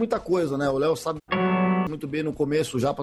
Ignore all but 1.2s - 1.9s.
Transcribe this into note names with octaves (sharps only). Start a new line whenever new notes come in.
F#3 G3 B3 E4 A4 C#5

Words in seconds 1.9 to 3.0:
muito bem no começo, o Japa